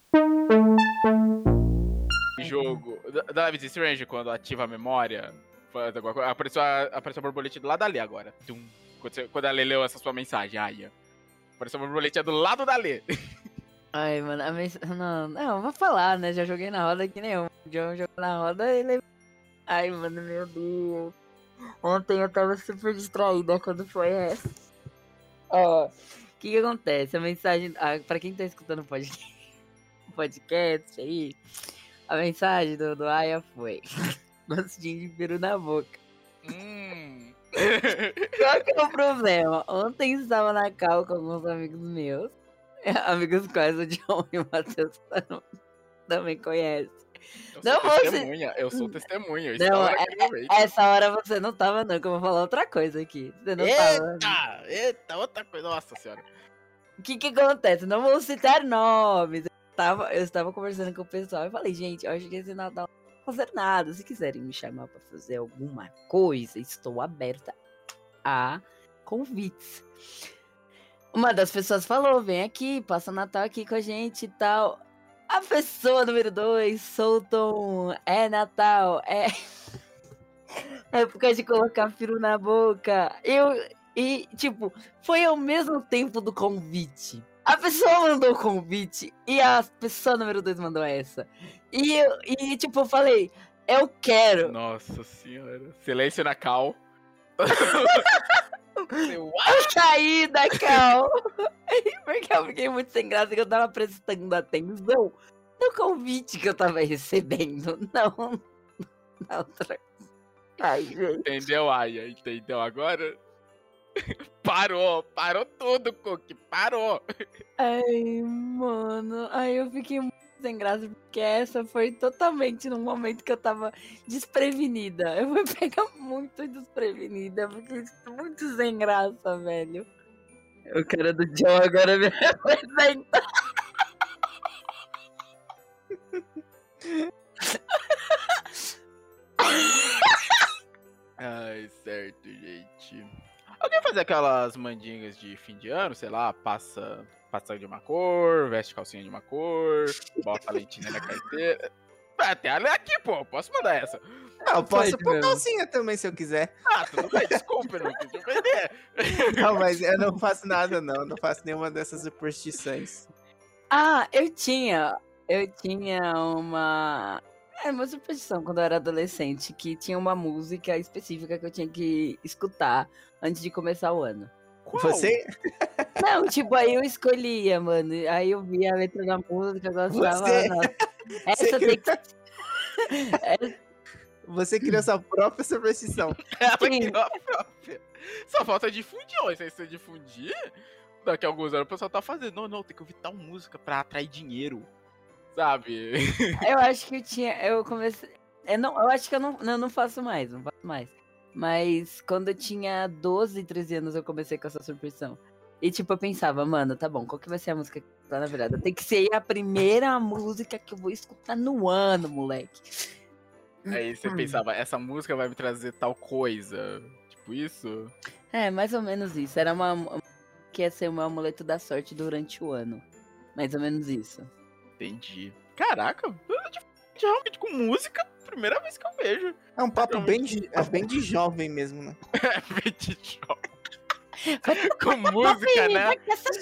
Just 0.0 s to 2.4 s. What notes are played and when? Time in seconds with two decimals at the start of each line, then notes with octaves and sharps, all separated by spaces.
0.14 D#4
0.50 A3
0.78 A5
1.04 A3
1.45 A#1
2.10 F6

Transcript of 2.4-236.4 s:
mano. jogo? Da, Life is Strange, quando ativa a memória? Apareceu a, apareceu a borboleta do lado da Lê agora. Tum. Quando, você, quando a Lê leu essa sua mensagem, Aya. Apareceu a borboleta do lado da Lê. Ai, mano, a mens... não, não, vou falar, né? Já joguei na roda que nem eu. John jogou na roda e ele. Ai, mano, meu Deus. Ontem eu tava super distraída quando foi essa. Ó, o que que acontece? A mensagem. Ah, pra quem tá escutando o podcast, podcast aí, a mensagem do, do Aya foi: gostinho de peru na boca. Hum. Qual que é o problema? Ontem estava na cal com alguns amigos meus. Amigos quais o John e o Matheus também conhecem. Eu Não, sou você- testemunha, eu sou testemunha. Não, é-. Essa hora você não tava, não, que eu vou falar outra coisa aqui. Você não tava. Eita, eita, outra coisa. Nossa senhora. O que que acontece? Não vou citar nomes. Eu estava, eu estava conversando com o pessoal e falei, gente, eu acho que esse Natal não vou fazer nada. Se quiserem me chamar pra fazer alguma coisa, estou aberta a convites. Uma das pessoas falou, vem aqui, passa o Natal aqui com a gente e tal. A pessoa número dois soltou um, é Natal, é... Época de colocar peru na boca. Eu, e, tipo, foi ao mesmo tempo do convite. A pessoa mandou o convite e a pessoa número dois mandou essa. E eu, e, tipo, eu falei, eu quero. Nossa senhora. Silêncio na cal. Seu- Eu saí da cal. Porque eu fiquei muito sem graça que eu tava prestando atenção no convite que eu tava recebendo. Não. Na outra. Ai, gente. Entendeu, Aya? Entendeu agora? Parou, parou tudo, Cook, parou. Ai, mano. Aí eu fiquei muito sem graça, porque essa foi totalmente no momento que eu tava desprevenida. Eu fui pegar muito desprevenida, eu fiquei muito sem graça, velho. O cara do John agora me representa. Ai, certo, gente. Alguém fazer aquelas mandingas de fim de ano, sei lá, passa, passa de uma cor, veste calcinha de uma cor, bota a lentinha na carteira. Ah, tem a aqui, pô, posso mandar essa. Ah, eu posso pôr calcinha também se eu quiser. Ah, tudo bem, desculpa, eu não quis ofender. Não, mas eu não faço nada, não. Eu Não faço nenhuma dessas superstições. Ah, eu tinha. Eu tinha uma. É uma superstição quando eu era adolescente, que tinha uma música específica que eu tinha que escutar antes de começar o ano. Qual? Você, Não, tipo, aí eu escolhia, mano. Aí eu via a letra da música, eu gostava. Você- nossa, Essa você- tem que. você criou sua própria superstição. Ela Sim. criou a própria. Só falta difundir, ó. Se você difundir, daqui a alguns anos o pessoal tá fazendo. Não, não, tem que ouvir tal música pra atrair dinheiro. Sabe? Eu acho que eu tinha. Eu comecei. Eu, não, eu acho que eu não, eu não faço mais, não faço mais. Mas quando eu tinha 12, 13 anos, eu comecei com essa superstição. E tipo, eu pensava, mano, tá bom, qual que vai ser a música que tá na virada? Tem que ser a primeira música que eu vou escutar no ano, moleque. Aí você pensava, essa música vai me trazer tal coisa. Tipo isso? É, mais ou menos isso. Era uma. uma- que ia ser o meu amuleto da sorte durante o ano. Mais ou menos isso. Entendi. Caraca, realmente com música, primeira vez que eu vejo. É um papo bem de, é bem de jovem mesmo, né? É bem de jovem. com música, né?